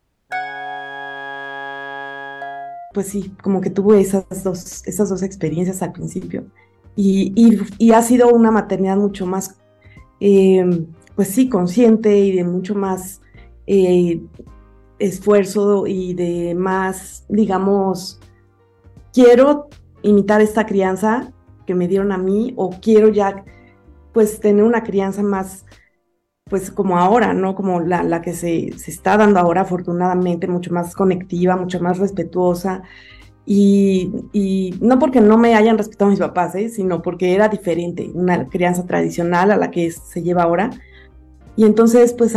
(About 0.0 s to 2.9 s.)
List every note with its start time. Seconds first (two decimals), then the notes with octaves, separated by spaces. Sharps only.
0.32 C#3 F#5 G#5 G#6
2.42 F5